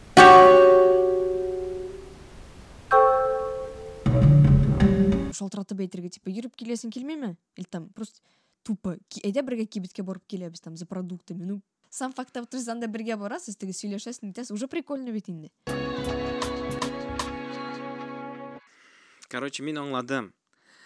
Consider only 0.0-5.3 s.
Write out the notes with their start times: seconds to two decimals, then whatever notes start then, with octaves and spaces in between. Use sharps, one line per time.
0.17 F#4 G4 C#5
2.91 A4 C5 G5 C#6 E6 G6
4.06 B1
4.22 D3 F3
4.44 F1 C#2
4.63 D#1
4.80 F#3 G3
5.12 C#4